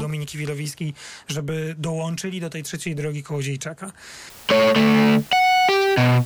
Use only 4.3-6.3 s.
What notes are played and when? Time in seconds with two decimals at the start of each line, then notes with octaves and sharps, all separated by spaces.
4.50 A3 C#5
4.76 D2 A3
5.33 F#5
5.69 G4
5.97 B2